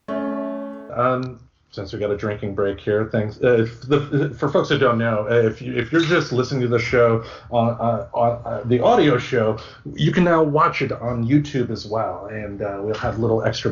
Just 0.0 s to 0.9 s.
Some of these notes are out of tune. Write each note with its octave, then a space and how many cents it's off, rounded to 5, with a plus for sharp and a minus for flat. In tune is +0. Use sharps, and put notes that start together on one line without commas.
A3 -20 C#4 +10